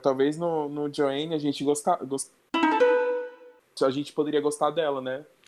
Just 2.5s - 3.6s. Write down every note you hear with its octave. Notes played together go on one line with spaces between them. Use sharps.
E4
D#4
A4
B4